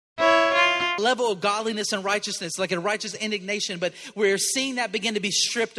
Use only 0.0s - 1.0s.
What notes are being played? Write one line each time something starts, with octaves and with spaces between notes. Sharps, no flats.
E4 C#5
F4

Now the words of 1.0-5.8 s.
level of godliness and righteousness, like a righteous indignation, but we're seeing that begin to be stripped